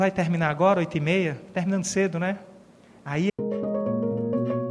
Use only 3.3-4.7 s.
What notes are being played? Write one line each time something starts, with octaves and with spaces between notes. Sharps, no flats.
G#3 A#4
C#5
G#3 D#5
C#5
A#2 C#5
A#4
A#2
A#4
B2 C#5
C#5